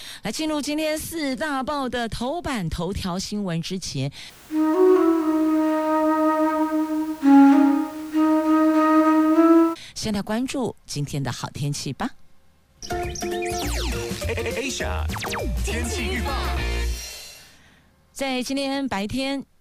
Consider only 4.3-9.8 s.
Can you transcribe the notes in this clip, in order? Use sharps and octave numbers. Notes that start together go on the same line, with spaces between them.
D#4
F#4
E4
D#4
C#4
D#4
D#4
D#4
D#4
D#4
E4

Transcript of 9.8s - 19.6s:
先来关注今天的好天气吧。Asia 天气预报，在今天白天。